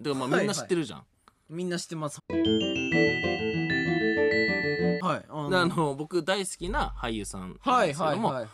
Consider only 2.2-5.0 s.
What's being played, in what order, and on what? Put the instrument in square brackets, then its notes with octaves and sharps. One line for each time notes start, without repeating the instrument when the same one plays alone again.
[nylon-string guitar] E4 B4
[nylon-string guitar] A2 [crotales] G7
[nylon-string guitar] G3 C4 [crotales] F7
[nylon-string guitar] C3 [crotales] E7
[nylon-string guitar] E3 B3 D4 A4 [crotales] B6
[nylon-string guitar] B2
G3 B3 F4 C5
A2
E3 B3
[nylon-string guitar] C3 [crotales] A6
[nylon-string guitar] E3 B3 F4
A3
D4 A4
[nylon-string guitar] A2 [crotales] B6
[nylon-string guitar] G3 B3 D4
D3
F3 B3 D4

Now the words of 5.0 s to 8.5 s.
はい。あであの僕大好きな俳優さんなんですけども、はいはいはいはい。